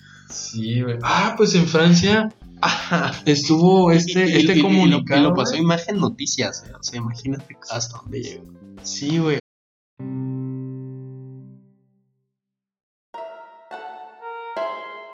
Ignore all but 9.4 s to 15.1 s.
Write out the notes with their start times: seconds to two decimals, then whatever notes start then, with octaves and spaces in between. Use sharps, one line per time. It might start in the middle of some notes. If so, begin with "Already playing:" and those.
9.99 C3 G3
13.14 A#4 E5
13.71 A4 F#5 A5
14.22 A#4
14.57 G#4 C5 E5 C6